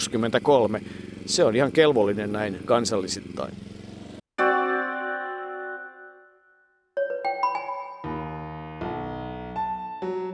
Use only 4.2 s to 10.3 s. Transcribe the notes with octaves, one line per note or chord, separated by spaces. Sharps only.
C4 F#4 D5
C#5
B4
G5
B5
G#5
D#2
B1
A5
F#3